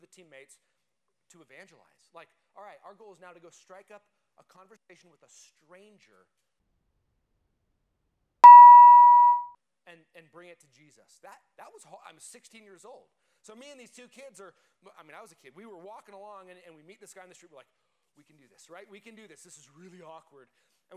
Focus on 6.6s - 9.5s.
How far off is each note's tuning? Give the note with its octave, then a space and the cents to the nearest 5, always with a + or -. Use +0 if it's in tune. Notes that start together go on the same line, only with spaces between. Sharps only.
B5 -35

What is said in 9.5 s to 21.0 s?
and, and bring it to Jesus. That, that was. I'm 16 years old. So me and these two kids are, I mean, I was a kid. We were walking along and, and we meet this guy in the street. We're like, we can do this, right? We can do this. This is really awkward. And